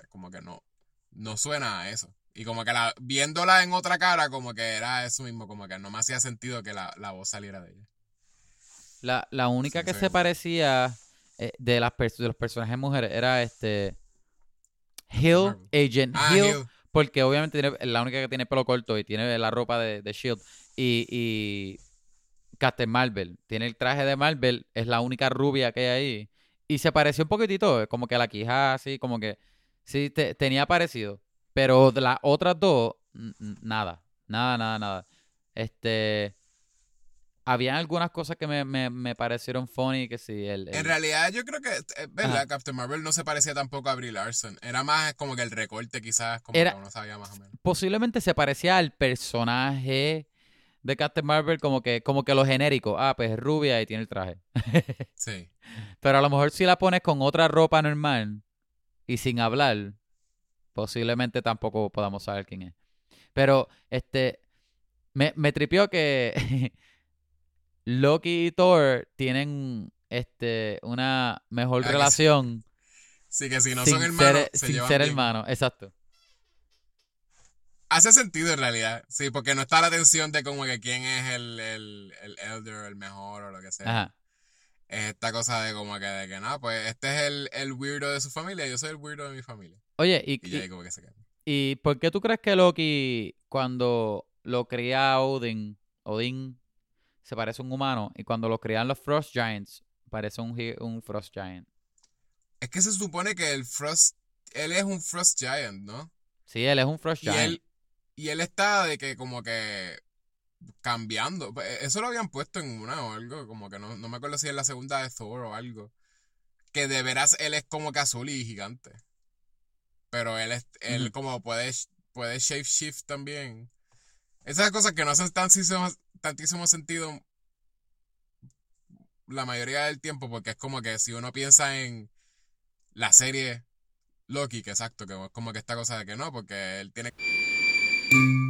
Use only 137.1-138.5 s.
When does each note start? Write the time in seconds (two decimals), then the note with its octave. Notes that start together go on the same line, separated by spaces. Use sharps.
137.22 D7
138.11 C3 D6 C#7 D7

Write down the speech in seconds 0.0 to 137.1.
Como que no, no suena a eso. Y como que la, viéndola en otra cara, como que era eso mismo, como que no me hacía sentido que la, la voz saliera de ella. La, la única Sí, que se parecía eh, de, las de los personajes mujeres era este... Hill, Marvel. Agent Ah, Hill, Hill. porque obviamente tiene, la única que tiene pelo corto y tiene la ropa de, de Shield. Y, y Captain Marvel, tiene el traje de Marvel, es la única rubia que hay ahí. Y se pareció un poquitito, como que la quija así, como que sí, te- tenía parecido. Pero de las otras dos, nada, nada, nada, nada. Este, había algunas cosas que me, me, me parecieron funny, que sí, el, el- En realidad, yo creo que, es verdad, Ajá. Captain Marvel no se parecía tampoco a Brie Larson. Era más como que el recorte, quizás, como Era- que uno sabía más o menos. posiblemente se parecía al personaje de Captain Marvel como que, como que lo genérico. Ah, pues es rubia y tiene el traje. Sí. Pero a lo mejor si la pones con otra ropa normal y sin hablar, posiblemente tampoco podamos saber quién es. Pero, este, me, me tripió que Loki y Thor tienen, este, una mejor Ah, sí. relación Sí, que si no son hermanos, ser, se sin llevan ser hermanos. Exacto. Hace sentido en realidad. Sí, porque no está la tensión de como que quién es el, el, el elder, el mejor o lo que sea. Ajá. Es esta cosa de como que, de que no, pues este es el, el weirdo de su familia yo soy el weirdo de mi familia. Oye, y, Y y- como que se. ¿Y por qué tú crees que Loki, cuando lo cría Odin, Odin se parece a un humano, y cuando lo crían los Frost Giants, parece un, un Frost Giant? Es que se supone que el Frost, él es un Frost Giant, ¿no? Sí, él es un Frost Y Giant. él, y él está de que como que cambiando. Pues, Eso lo habían puesto en una o algo, como que no, no me acuerdo si en la segunda de Thor o algo. Que de veras él es como que azul y gigante. Pero él es, él como puede, puede shape shift también. Esas cosas que no hacen tantísimo, tantísimo sentido la mayoría del tiempo, porque es como que si uno piensa en la serie Loki, que exacto, que es como que esta cosa de que no, porque él tiene